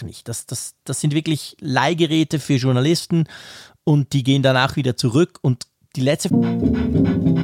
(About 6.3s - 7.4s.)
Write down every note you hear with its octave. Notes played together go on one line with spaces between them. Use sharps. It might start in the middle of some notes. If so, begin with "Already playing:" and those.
A#2 F3 A#3
E1 D2 D3 A3
A1 G2 F3 C4
C3 E3